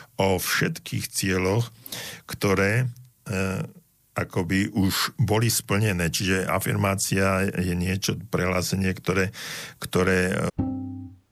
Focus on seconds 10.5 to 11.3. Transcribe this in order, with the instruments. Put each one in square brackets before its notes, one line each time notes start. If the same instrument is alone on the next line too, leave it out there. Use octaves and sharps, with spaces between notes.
[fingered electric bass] G2 C4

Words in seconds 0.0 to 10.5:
o všetkých cieľoch, ktoré e, akoby už boli splnené. Čiže afirmácia je niečo, prehlásenie, ktoré, ktoré